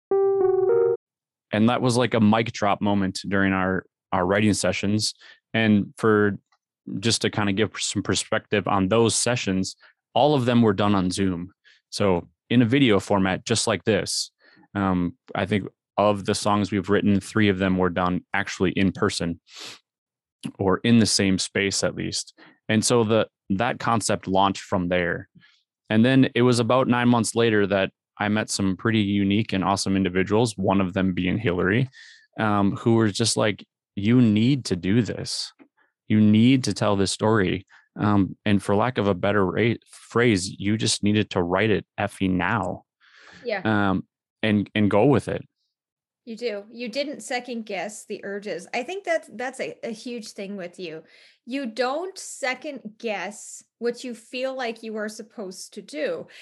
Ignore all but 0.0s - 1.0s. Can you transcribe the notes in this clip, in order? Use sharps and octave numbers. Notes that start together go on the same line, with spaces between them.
G4
F#4
A#4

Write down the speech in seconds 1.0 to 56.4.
And that was like a mic drop moment during our, our writing sessions. And for just to kind of give some perspective on those sessions, all of them were done on Zoom. So in a video format, just like this. Um, I think of the songs we've written, three of them were done actually in person or in the same space at least. And so the that concept launched from there. And then it was about nine months later that I met some pretty unique and awesome individuals, one of them being Hilary, um, who were just like, you need to do this. You need to tell this story. Um, and for lack of a better rate, phrase, you just needed to write it effing now. Yeah. Um, and and go with it. You do. You didn't second guess the urges. I think that's that's a, a huge thing with you. You don't second guess what you feel like you are supposed to do.